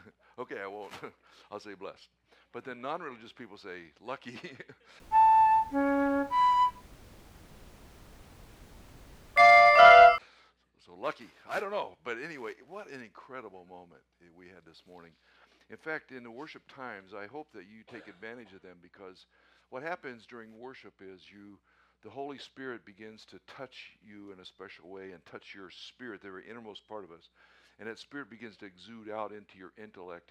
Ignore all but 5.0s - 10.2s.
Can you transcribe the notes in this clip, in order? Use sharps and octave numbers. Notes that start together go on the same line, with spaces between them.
A5
C#4
B5
D5 F5 C7
B4 E5 F5 D6 E6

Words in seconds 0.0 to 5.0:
okay, I won't. I'll say blessed. But then non-religious people say lucky.